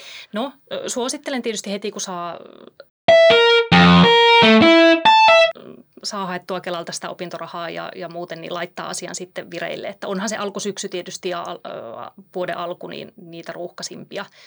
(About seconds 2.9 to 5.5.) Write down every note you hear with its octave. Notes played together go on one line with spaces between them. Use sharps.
E5
A#4
F2
A#4
A3
E4
A5
E5